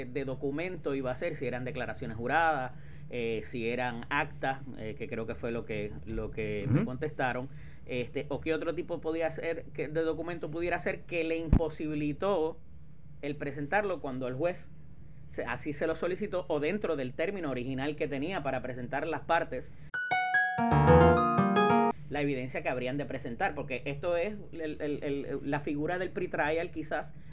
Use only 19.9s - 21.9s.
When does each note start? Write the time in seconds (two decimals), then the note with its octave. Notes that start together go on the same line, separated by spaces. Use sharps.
19.94 F#6
20.11 F#5
20.34 G#6
20.58 A#3
20.71 D2
20.87 E2
21.01 F4
21.17 D#6
21.38 G3
21.56 G#4
21.69 A#3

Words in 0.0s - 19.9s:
documento iba a ser, si eran declaraciones juradas, eh, si eran actas, eh, que creo que fue lo que, lo que me contestaron, este, o qué otro tipo podía ser, que de documento pudiera ser que le imposibilitó el presentarlo cuando el juez así se lo solicitó o dentro del término original que tenía para presentar las partes